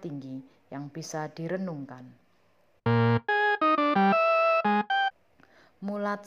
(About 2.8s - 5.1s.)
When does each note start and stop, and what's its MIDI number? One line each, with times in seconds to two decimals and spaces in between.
2.86 3.17 46
3.29 3.55 68
3.61 3.75 63
3.78 3.94 62
3.96 4.12 55
4.12 4.60 76
4.65 4.81 56
4.90 5.08 79